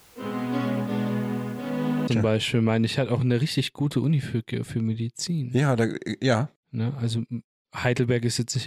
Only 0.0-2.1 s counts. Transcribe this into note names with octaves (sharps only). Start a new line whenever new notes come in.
B2 G#3 B3 C4
C#4
B2 G#3 B3 D4
D#3 G#3 B3 C#4